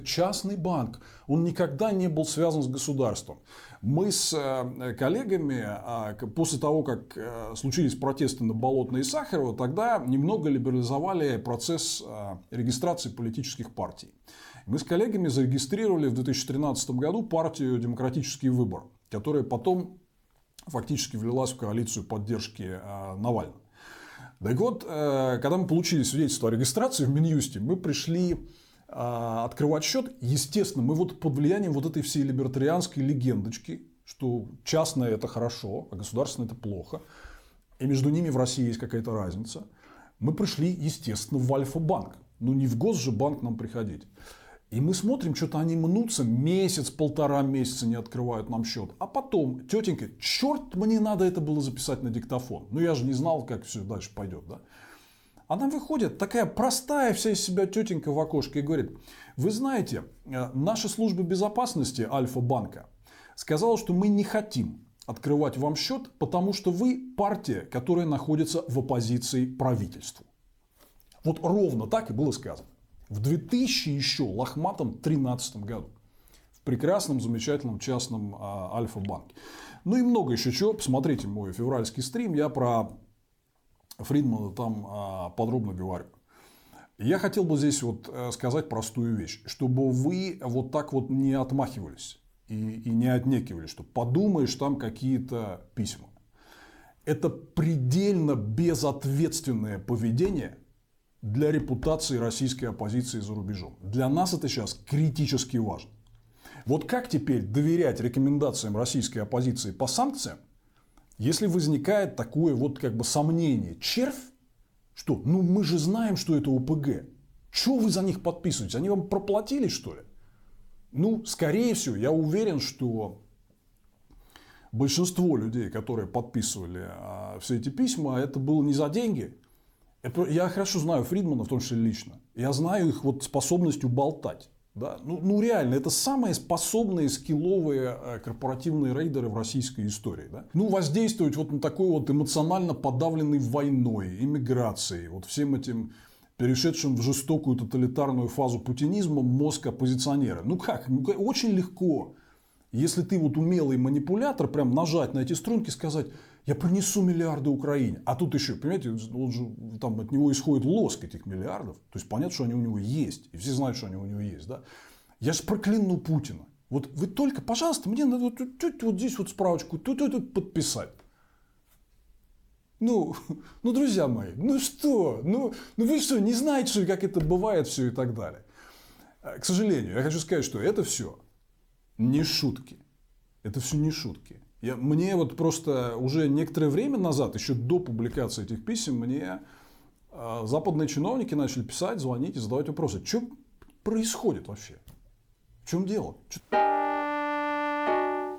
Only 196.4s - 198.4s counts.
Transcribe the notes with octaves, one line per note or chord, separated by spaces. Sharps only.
D4 G4 A#4 D#5 G#5
F#4 A#4 D#5 G#5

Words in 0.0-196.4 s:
частный банк, он никогда не был связан с государством. Мы с э, коллегами а, после того, как э, случились протесты на Болотной и Сахарова, тогда немного либерализовали процесс э, регистрации политических партий. Мы с коллегами зарегистрировали в 2013 году партию «Демократический выбор», которая потом фактически влилась в коалицию поддержки Навального. Так вот, э, когда мы получили свидетельство о регистрации в Минюсте, мы пришли э, открывать счет. Естественно, мы вот под влиянием вот этой всей либертарианской легендочки, что частное это хорошо, а государственное это плохо, и между ними в России есть какая-то разница, мы пришли, естественно, в Альфа-банк. Ну, не в Госжебанк нам приходить. И мы смотрим, что-то они мнутся, месяц, полтора месяца не открывают нам счет. А потом, тетенька, черт мне надо это было записать на диктофон. Ну я же не знал, как все дальше пойдет. Да? Она выходит, такая простая вся из себя тетенька в окошке и говорит, вы знаете, э, наша служба безопасности Альфа-банка сказала, что мы не хотим открывать вам счет, потому что вы партия, которая находится в оппозиции правительству. Вот ровно так и было сказано в 2000 еще лохматом 13 году. В прекрасном, замечательном частном а, Альфа-банке. Ну и много еще чего. Посмотрите мой февральский стрим. Я про Фридмана там а, подробно говорю. Я хотел бы здесь вот э, сказать простую вещь, чтобы вы вот так вот не отмахивались и, и не отнекивались, что подумаешь там какие-то письма. Это предельно безответственное поведение для репутации российской оппозиции за рубежом. Для нас это сейчас критически важно. Вот как теперь доверять рекомендациям российской оппозиции по санкциям, если возникает такое вот как бы сомнение, червь, что, ну мы же знаем, что это ОПГ, что вы за них подписываете, они вам проплатили что ли? Ну, скорее всего, я уверен, что большинство людей, которые подписывали а, все эти письма, это было не за деньги, я хорошо знаю Фридмана, в том числе лично. Я знаю их вот способностью болтать. Да? Ну, ну реально, это самые способные скилловые э, корпоративные рейдеры в российской истории. Да? Ну, воздействовать вот на такой вот эмоционально подавленный войной, иммиграцией, вот всем этим перешедшим в жестокую тоталитарную фазу путинизма мозг оппозиционера. Ну как? Ну, очень легко. Если ты вот умелый манипулятор, прям нажать на эти струнки, сказать, Я принесу миллиарды Украине. А тут еще, понимаете, он же, там от него исходит лоск этих миллиардов. То есть понятно, что они у него есть. И все знают, что они у него есть. Да? Я же прокляну Путина. Вот вы только, пожалуйста, мне надо вот, вот, вот здесь вот справочку тут, тут, тут подписать. Ну, ну, друзья мои, ну что? Ну, ну вы что, не знаете, что, как это бывает все и так далее? К сожалению, я хочу сказать, что это все не шутки. Это все не шутки. Я, мне вот просто уже некоторое время назад, еще до публикации этих писем, мне э, западные чиновники начали писать, звонить и задавать вопросы. Что происходит вообще? В чем дело? Что